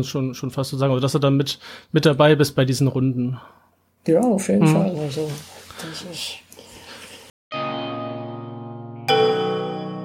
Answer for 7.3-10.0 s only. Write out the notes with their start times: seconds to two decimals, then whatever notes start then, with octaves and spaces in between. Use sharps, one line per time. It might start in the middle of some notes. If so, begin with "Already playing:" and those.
7.52 A#2 C#3 D#5
9.09 B2 D#3 F#3 A4 B4 G5